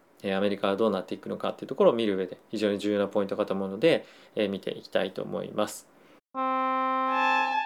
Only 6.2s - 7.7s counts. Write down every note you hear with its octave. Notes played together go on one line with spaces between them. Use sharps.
C4
G#5 A5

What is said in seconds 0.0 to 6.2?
えアメリカはどうなっていくのかっていうところを見る上で非常に重要なポイントかと思うので、え見ていきたいと思います。